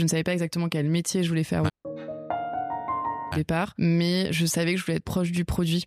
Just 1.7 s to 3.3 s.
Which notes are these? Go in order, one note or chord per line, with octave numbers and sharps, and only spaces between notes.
D#3 A#3 C#5
D#5
F5
F#5
A#5
C6
A#5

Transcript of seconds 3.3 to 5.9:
au départ, mais je savais que je voulais être proche du produit.